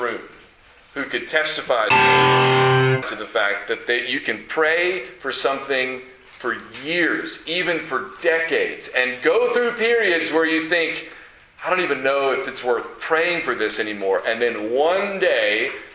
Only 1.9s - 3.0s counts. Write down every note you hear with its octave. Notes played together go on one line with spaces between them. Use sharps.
C3 A5